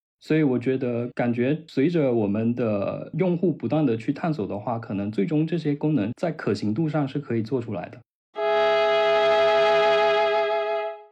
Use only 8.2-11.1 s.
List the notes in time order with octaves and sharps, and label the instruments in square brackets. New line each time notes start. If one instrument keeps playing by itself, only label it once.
[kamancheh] G#4 E5